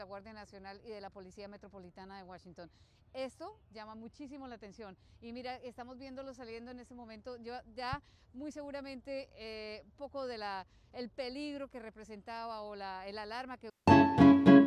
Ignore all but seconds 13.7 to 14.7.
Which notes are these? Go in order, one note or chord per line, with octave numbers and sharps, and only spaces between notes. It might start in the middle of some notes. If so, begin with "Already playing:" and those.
C#3 G#3 C#4 E4 A5
C#3 G#3 C#4 E4
C#3 G#3 C#4 E4